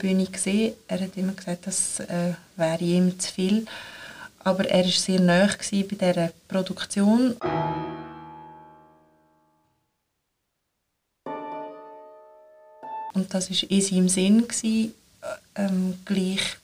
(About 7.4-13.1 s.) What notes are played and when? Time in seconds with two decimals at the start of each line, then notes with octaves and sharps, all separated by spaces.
7.41 D#2 D#3 E3 F#4 E5 D#6
11.26 D4 A4 D5 D#5
11.52 D#5
12.83 A5